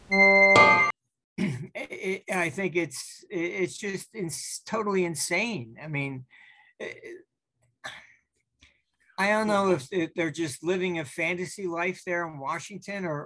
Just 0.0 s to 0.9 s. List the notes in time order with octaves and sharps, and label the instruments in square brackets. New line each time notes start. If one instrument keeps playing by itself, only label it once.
[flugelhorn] G3 [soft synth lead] C7
[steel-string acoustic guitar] F3 [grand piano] D6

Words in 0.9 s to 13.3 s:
it, I think it's it's just it's totally insane. I mean, I don't know if, if, they're just living a fantasy life there in Washington or,